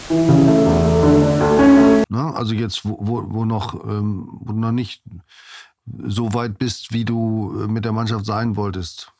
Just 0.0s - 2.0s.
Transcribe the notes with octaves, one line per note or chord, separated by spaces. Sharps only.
E3
C#3
A3
E2
A3
D3
D4
D2
C#4
A3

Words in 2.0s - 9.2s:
Ne? Also jetzt, wo, wo, wo, noch, ähm, wo du noch nicht so weit bist, wie du äh, mit der Mannschaft sein wolltest.